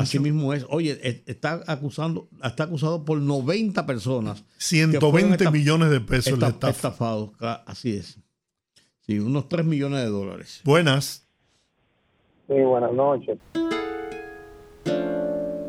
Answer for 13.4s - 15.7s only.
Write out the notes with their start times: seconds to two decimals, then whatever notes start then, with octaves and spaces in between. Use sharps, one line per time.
13.55 E4
13.71 G#4 A4 F5 F#5
14.12 G#5
14.86 F3 A3 C#4 D4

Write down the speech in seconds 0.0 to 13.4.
Así mismo es. Oye, está acusando, está acusado por 90 personas. que 120 fueron esta- millones de pesos esta- le estafa. estafados. Así es. Sí, unos 3 millones de dólares. Buenas. Sí, buenas noches.